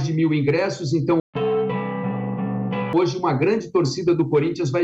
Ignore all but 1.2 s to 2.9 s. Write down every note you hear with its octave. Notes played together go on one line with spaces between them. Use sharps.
C3 G3 A4
C3 G3 B4
B2 G3
B2 G3
B2 G3 B4